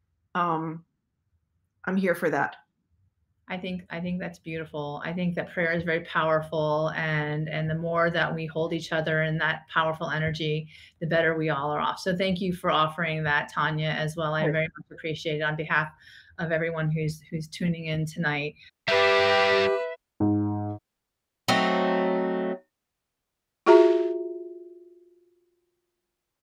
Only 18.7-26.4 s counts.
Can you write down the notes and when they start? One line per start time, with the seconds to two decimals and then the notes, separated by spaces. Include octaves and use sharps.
18.88 G3 D4 G4 B4 E5
20.20 G#2
21.48 F#3 A3 C4 D#4
23.66 F4 F#4 G#4 E5 A#5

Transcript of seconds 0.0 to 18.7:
Um, I'm here for that. I think I think that's beautiful. I think that prayer is very powerful and and the more that we hold each other in that powerful energy, the better we all are off. So thank you for offering that Tanya as well. I very much appreciate it on behalf of everyone who's who's tuning in tonight.